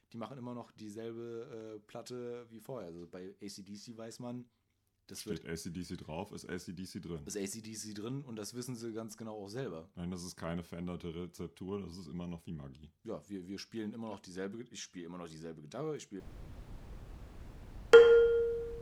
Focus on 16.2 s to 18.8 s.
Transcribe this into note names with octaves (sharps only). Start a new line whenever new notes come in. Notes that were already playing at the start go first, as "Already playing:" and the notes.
A#4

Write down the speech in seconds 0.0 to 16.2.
die machen immer noch dieselbe äh, Platte wie vorher. Also bei ACDC weiß man, Das Steht wird ACDC drauf, ist ACDC drin. ist ACDC drin und das wissen sie ganz genau auch selber. Nein, das ist keine veränderte Rezeptur, das ist immer noch wie Magie. Ja, wir, wir spielen immer noch dieselbe, ich spiele immer noch dieselbe Gitarre, ich spiele